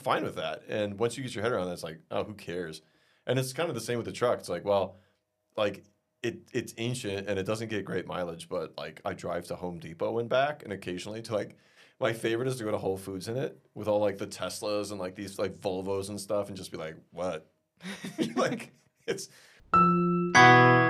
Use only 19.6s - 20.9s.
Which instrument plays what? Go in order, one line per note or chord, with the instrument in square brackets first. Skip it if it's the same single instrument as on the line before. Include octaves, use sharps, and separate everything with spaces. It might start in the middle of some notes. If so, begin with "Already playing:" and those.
[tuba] F3 [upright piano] E6
[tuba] B2 [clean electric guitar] E3 B3 [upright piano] F#5 [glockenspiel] C#6 G#6 C7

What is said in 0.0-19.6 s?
fine with that. And once you get your head around that, it's like, oh, who cares? And it's kind of the same with the truck. It's like, well, like it it's ancient and it doesn't get great mileage, but like I drive to Home Depot and back and occasionally to like my favorite is to go to Whole Foods in it with all like the Teslas and like these like Volvos and stuff and just be like, what? like it's